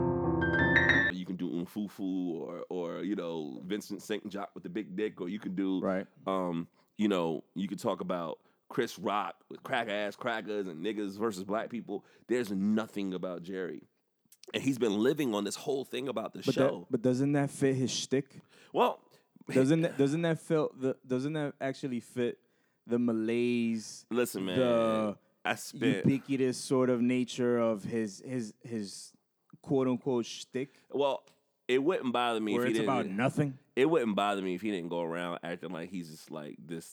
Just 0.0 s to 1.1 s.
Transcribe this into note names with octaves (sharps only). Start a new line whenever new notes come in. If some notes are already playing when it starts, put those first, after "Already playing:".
Already playing: E2 C3 F3
E2
G6
G6
C3 F3 A6
A#6
A#6
A6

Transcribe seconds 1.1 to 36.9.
You can do Umfufu or or you know Vincent St. Jock with the big dick, or you can do Right. um, you know, you could talk about Chris Rock with crack ass crackers and niggas versus black people. There's nothing about Jerry. And he's been living on this whole thing about the But show. that, but doesn't that fit his shtick? well, Doesn't that, doesn't that feel the doesn't that actually fit the malaise? listen, man. The I spent ubiquitous sort of nature of his his his quote unquote shtick, well, it wouldn't bother me where if he didn't about nothing. it wouldn't bother me if he didn't go around acting like he's just like this